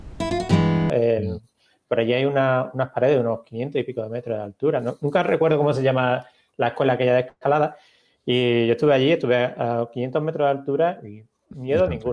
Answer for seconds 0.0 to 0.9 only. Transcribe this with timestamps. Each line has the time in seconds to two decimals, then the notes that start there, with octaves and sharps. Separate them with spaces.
0.20 E4
0.31 F4
0.40 F#4
0.49 G2 E3 G#3 B3 G4